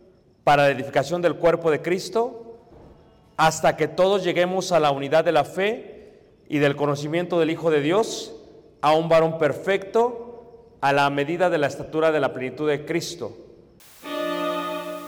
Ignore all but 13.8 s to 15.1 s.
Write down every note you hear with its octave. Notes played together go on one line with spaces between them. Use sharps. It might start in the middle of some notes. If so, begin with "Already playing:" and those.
F3 D4 D#5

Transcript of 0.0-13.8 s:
para la edificación del cuerpo de Cristo, hasta que todos lleguemos a la unidad de la fe y del conocimiento del Hijo de Dios, a un varón perfecto, a la medida de la estatura de la plenitud de Cristo,